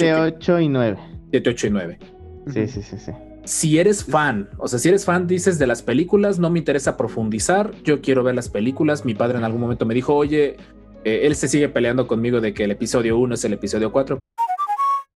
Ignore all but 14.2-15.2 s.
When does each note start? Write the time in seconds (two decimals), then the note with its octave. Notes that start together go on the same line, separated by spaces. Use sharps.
14.38 A#5
14.48 F#5
14.58 D6
14.68 G#5
14.78 C#6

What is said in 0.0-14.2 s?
que 8 y 9. 7, 8 y 9. Sí, sí, sí, sí. Si eres fan, o sea, si eres fan, dices de las películas, no me interesa profundizar, yo quiero ver las películas. Mi padre en algún momento me dijo, oye, eh, él se sigue peleando conmigo de que el episodio 1 es el episodio 4,